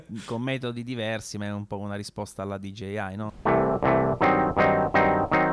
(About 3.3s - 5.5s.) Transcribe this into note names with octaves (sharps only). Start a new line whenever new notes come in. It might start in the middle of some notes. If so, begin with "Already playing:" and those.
C2 C3 E3 A3
C2 C3 E3 A3
G2 D#3 F#3 C4 D#4
G2 D#3 F#3 C4 D#4
G2 D#3 F#3 C4 D#4
D#3 F#3 C4 D#4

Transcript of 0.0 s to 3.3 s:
con metodi diversi, ma è un po' una risposta alla DJI, no?